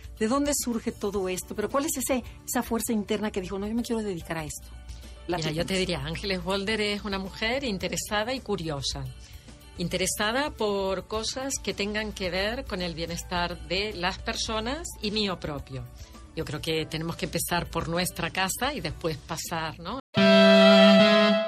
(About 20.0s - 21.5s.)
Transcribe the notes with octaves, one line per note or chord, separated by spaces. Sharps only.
G3 E5
G#3